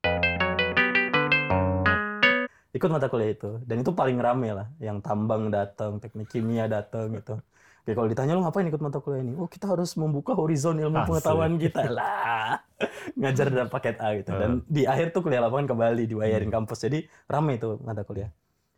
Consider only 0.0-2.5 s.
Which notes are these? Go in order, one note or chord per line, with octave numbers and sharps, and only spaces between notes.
F2 B4
C5
F#3 C#5
B4
B3 G4
G4
D3 B4
C5
F#2
G#3
B3 C#5